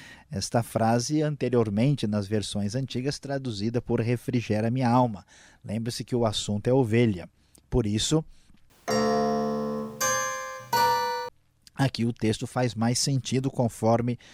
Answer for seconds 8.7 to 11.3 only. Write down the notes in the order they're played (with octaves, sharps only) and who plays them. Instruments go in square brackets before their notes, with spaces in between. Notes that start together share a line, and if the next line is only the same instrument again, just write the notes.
[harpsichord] D2 A#5 [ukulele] F5
[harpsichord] C5 D5 G#5
[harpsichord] B4 D5 [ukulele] A#5